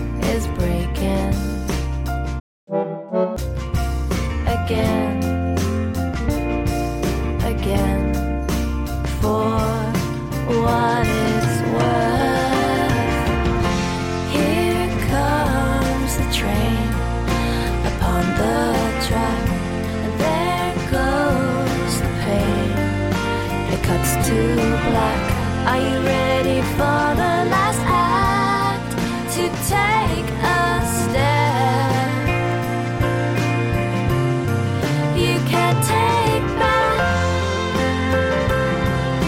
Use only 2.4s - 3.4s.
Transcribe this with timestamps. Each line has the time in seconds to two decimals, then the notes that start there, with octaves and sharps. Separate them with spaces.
2.70 E3 G3
3.11 F#3 A3